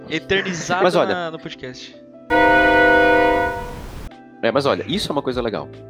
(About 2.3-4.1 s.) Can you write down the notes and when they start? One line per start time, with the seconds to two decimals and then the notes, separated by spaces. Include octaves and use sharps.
2.31 C3 A#3 D#4 B4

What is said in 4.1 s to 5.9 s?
É, mas olha, isso é uma coisa legal.